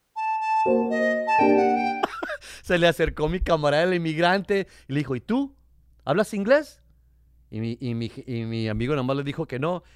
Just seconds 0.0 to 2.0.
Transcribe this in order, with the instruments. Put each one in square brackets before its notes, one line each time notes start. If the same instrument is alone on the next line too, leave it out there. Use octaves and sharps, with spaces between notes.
[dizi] A5
A5
[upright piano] A#3 F#4 C5
[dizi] D#5
A5
[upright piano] A#3 D4 G4 [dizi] G5
[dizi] F#5
G5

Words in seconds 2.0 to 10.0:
se le acercó mi camarada, el inmigrante, y le dijo, ¿y tú? ¿Hablas inglés? Y mi, y mi, y mi amigo nomás le dijo que no.